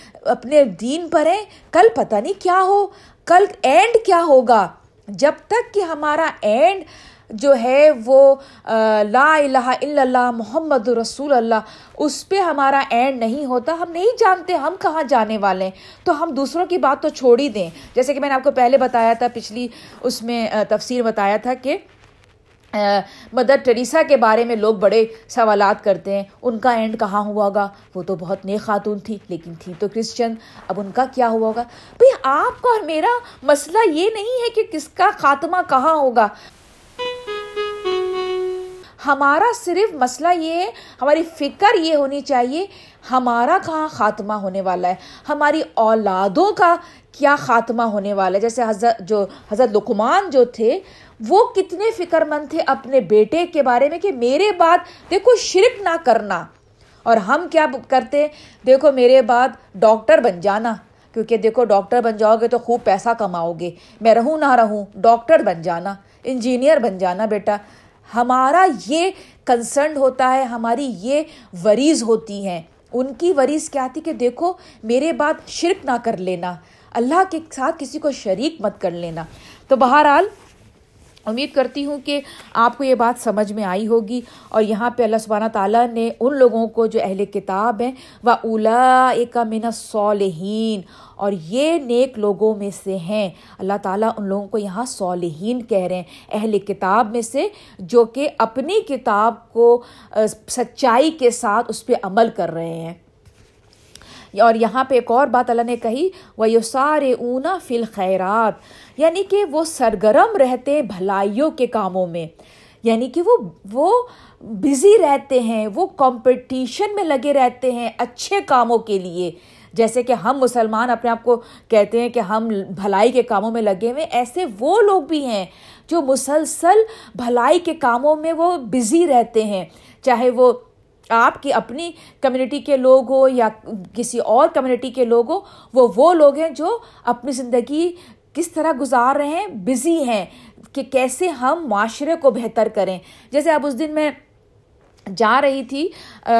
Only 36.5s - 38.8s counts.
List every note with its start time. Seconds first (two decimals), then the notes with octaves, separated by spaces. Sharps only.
36.99 B4
37.27 G#4
37.57 G#4
37.85 F#4
38.14 F#4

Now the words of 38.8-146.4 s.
ہمارا صرف مسئلہ یہ ہے، ہماری فکر یہ ہونی چاہیے، ہمارا کہاں خاتمہ ہونے والا ہے؟ ہماری اولادوں کا کیا خاتمہ ہونے والا ہے؟ جیسے حضرت جو، حضرت لکمان جو تھے وہ کتنے فکر مند تھے اپنے بیٹے کے بارے میں کہ میرے بعد دیکھو شرک نہ کرنا۔ اور ہم کیا کرتے؟ دیکھو میرے بعد ڈاکٹر بن جانا۔ کیونکہ دیکھو ڈاکٹر بن جاؤ گے تو خوب پیسہ کماؤ گے۔ میں رہوں نہ رہوں، ڈاکٹر بن جانا، انجینئر بن جانا بیٹا۔ ہمارا یہ کنسرن ہوتا ہے، ہماری یہ وریز ہوتی ہیں۔ ان کی وریز کیا تھی کہ دیکھو میرے بعد شرک نہ کر لینا۔ اللہ کے ساتھ کسی کو شریک مت کر لینا۔ تو بہرحال امید کرتی ہوں کہ آپ کو یہ بات سمجھ میں آئی ہوگی اور یہاں پہ اللہ سبحانہ تعالیٰ نے ان لوگوں کو جو اہل کتاب ہیں وہ اولا ایک من صالحین اور یہ نیک لوگوں میں سے ہیں۔ اللہ تعالیٰ ان لوگوں کو یہاں صالحین کہہ رہے ہیں۔ اہل کتاب میں سے جو کہ اپنی کتاب کو سچائی کے ساتھ اس پہ عمل کر رہے ہیں۔ اور یہاں پہ ایک اور بات اللہ نے کہی وہ یو سارے اونا فل خیرات یعنی کہ وہ سرگرم رہتے بھلائیوں کے کاموں میں۔ یعنی کہ وہ وہ بزی رہتے ہیں، وہ کمپٹیشن میں لگے رہتے ہیں اچھے کاموں کے لیے۔ جیسے کہ ہم مسلمان اپنے آپ کو کہتے ہیں کہ ہم بھلائی کے کاموں میں لگے ہوئے ایسے وہ لوگ بھی ہیں جو مسلسل بھلائی کے کاموں میں وہ بزی رہتے ہیں۔ چاہے وہ آپ کی اپنی کمیونٹی کے لوگ ہو یا کسی اور کمیونٹی کے لوگ ہو، وہ وہ لوگ ہیں جو اپنی زندگی کس طرح گزار رہے ہیں بزی ہیں، کہ کیسے ہم معاشرے کو بہتر کریں۔ جیسے اب اس دن میں جا رہی تھی